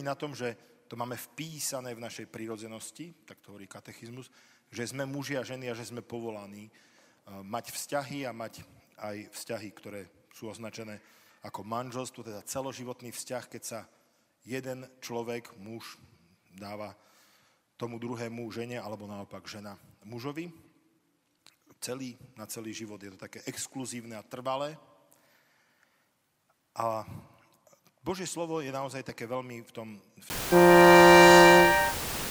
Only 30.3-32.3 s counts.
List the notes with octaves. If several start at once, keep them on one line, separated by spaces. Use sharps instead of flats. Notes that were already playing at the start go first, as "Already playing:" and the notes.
F3 D5 G5 A#5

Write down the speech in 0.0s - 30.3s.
na tom, že to máme vpísané v našej prírodzenosti, tak to hovorí katechizmus, že sme muži a ženy a že sme povolaní mať vzťahy a mať aj vzťahy, ktoré sú označené ako manželstvo, teda celoživotný vzťah, keď sa jeden človek, muž, dáva tomu druhému žene, alebo naopak žena mužovi. Celý, na celý život je to také exkluzívne a trvalé. A Božie slovo je naozaj také veľmi v tom, v